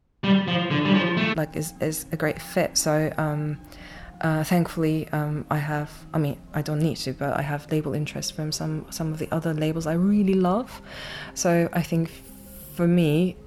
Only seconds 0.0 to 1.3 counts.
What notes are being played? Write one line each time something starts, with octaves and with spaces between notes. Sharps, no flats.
G3
F3
D3
G3
F3
A3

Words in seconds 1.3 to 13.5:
like is is a great fit. So um, uh, thankfully, um, I have. I mean, I don't need to, but I have label interest from some some of the other labels I really love. So I think for me,